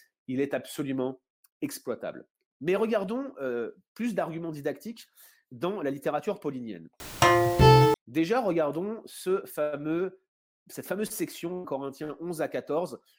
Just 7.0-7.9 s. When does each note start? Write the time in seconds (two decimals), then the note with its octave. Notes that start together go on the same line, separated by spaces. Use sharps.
7.22 A#2 F3
7.59 C3 D#4 A4